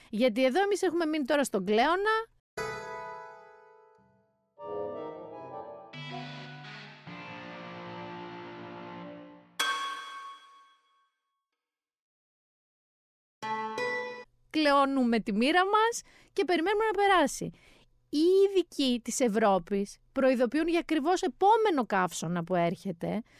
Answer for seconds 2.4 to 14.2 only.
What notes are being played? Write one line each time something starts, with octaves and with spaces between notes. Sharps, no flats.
G#4 A4 B4 E5
E2 G#2 C#3 E3 D5 A#5
D2 D#3 D#4 A#4 E5
A2 F3
F#2 C3 E4 G#5
E2 F#3 A4 D5 G5
D3 B3 E4
D2 F#4 B4 F5 F#5
G#3 A3
F3 D4
C#6 G6
A3
B4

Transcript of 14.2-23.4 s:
κλεώνουμε τη μοίρα μας και περιμένουμε να περάσει οι ειδικοί της Ευρώπης προειδοποιούν για ακριβώς επόμενο καύσωνα που έρχεται,